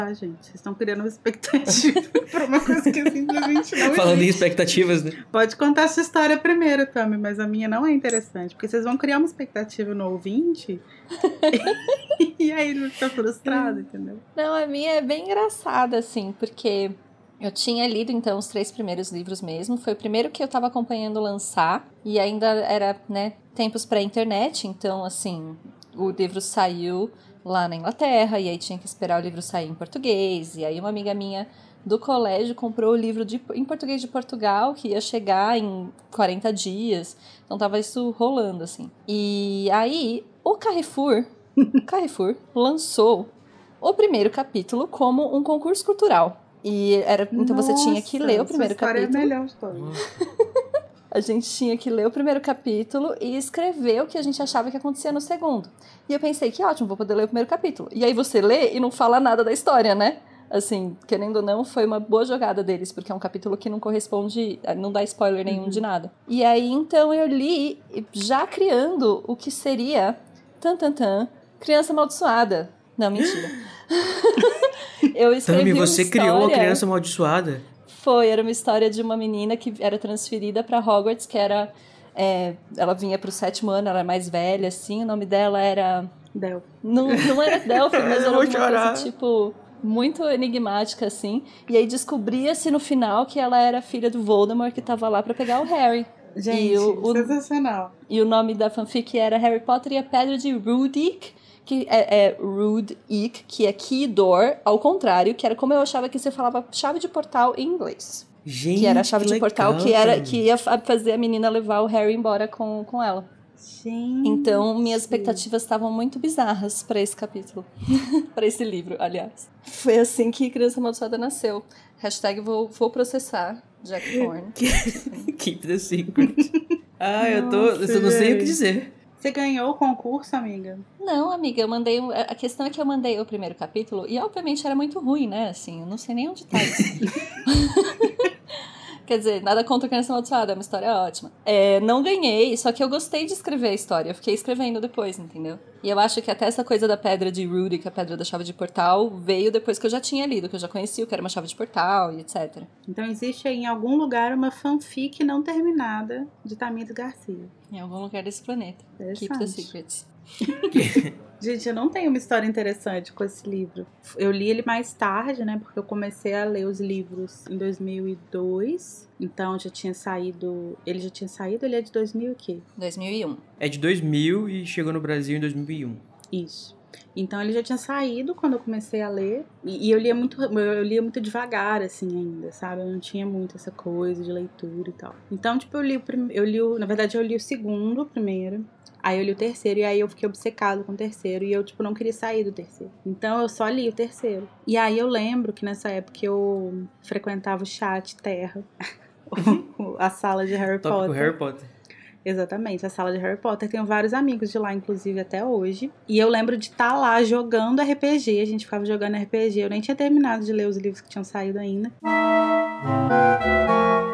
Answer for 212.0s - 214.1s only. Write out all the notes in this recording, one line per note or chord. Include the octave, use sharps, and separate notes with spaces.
A3 D#4 E5
A2 C#3 C4
A#3 F4 B4 G5
D2 E5
F3 A3 A#4 G#5 C#6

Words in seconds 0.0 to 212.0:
tá, gente? Vocês estão criando uma expectativa pra uma coisa que simplesmente não Falando em expectativas, né? Pode contar a sua história primeiro, Tami, mas a minha não é interessante. Porque vocês vão criar uma expectativa no ouvinte e aí ele fica frustrado, entendeu? Não, a minha é bem engraçada, assim, porque eu tinha lido então os três primeiros livros mesmo. Foi o primeiro que eu estava acompanhando lançar e ainda era, né, tempos pré-internet, então assim, o livro saiu lá na Inglaterra e aí tinha que esperar o livro sair em português. E aí uma amiga minha do colégio comprou o livro de, em português de Portugal, que ia chegar em 40 dias. Então tava isso rolando assim. E aí o Carrefour, o Carrefour lançou o primeiro capítulo como um concurso cultural. E era, então Nossa, você tinha que ler o primeiro capítulo. É melhor a gente tinha que ler o primeiro capítulo e escrever o que a gente achava que acontecia no segundo. E eu pensei que ótimo, vou poder ler o primeiro capítulo. E aí você lê e não fala nada da história, né? Assim, querendo ou não, foi uma boa jogada deles, porque é um capítulo que não corresponde, não dá spoiler nenhum uhum. de nada. E aí então eu li, já criando o que seria tan tan tan, criança amaldiçoada. Não, mentira. eu escrevi Tami, você criou a criança amaldiçoada? Foi, era uma história de uma menina que era transferida para Hogwarts, que era. É, ela vinha pro sétimo ano, ela era mais velha, assim, o nome dela era. Del. Não, não era Delphi, mas era uma coisa tipo muito enigmática, assim. E aí descobria-se no final que ela era filha do Voldemort que tava lá para pegar o Harry. Gente, o, o, sensacional. E o nome da fanfic era Harry Potter e a Pedra de Rudick, que é, é Rude Ik, que é key door, ao contrário, que era como eu achava que você falava chave de portal em inglês. Gente, que era a chave de portal que era que ia fazer a menina levar o Harry embora com, com ela. Gente. Então, minhas expectativas estavam muito bizarras para esse capítulo. para esse livro, aliás. Foi assim que Criança Amaldiçoada nasceu. Hashtag vou, vou processar Jack Thorne. Keep the secret. ah, eu tô. eu não sei o que dizer. Você ganhou o concurso, amiga? Não, amiga, eu mandei. A questão é que eu mandei o primeiro capítulo e, obviamente, era muito ruim, né? Assim, eu não sei nem onde tá isso. Quer dizer, nada contra criança amaldiçoada, é uma história ótima. É, não ganhei, só que eu gostei de escrever a história. Eu fiquei escrevendo depois, entendeu? E eu acho que até essa coisa da pedra de Rudy, que é a pedra da chave de portal, veio depois que eu já tinha lido, que eu já conhecia que era uma chave de portal e etc. Então existe em algum lugar uma fanfic não terminada de Tamires Garcia. Em algum lugar desse planeta. Keep the secret. Gente, eu não tenho uma história interessante com esse livro. Eu li ele mais tarde, né? Porque eu comecei a ler os livros em 2002. Então já tinha saído. Ele já tinha saído? Ele é de 2000 o quê? 2001. É de 2000 e chegou no Brasil em 2001. Isso. Então ele já tinha saído quando eu comecei a ler. E, e eu lia muito, eu lia muito devagar, assim, ainda, sabe? Eu não tinha muito essa coisa de leitura e tal. Então, tipo, eu li o eu li o, Na verdade, eu li o segundo primeiro. Aí eu li o terceiro e aí eu fiquei obcecado com o terceiro e eu, tipo, não queria sair do terceiro. Então eu só li o terceiro. E aí eu lembro que nessa época eu frequentava o chat Terra, a sala de Harry Tópico Potter. Harry Potter. Exatamente, a sala de Harry Potter. Tenho vários amigos de lá, inclusive, até hoje. E eu lembro de estar tá lá jogando RPG. A gente ficava jogando RPG. Eu nem tinha terminado de ler os livros que tinham saído ainda.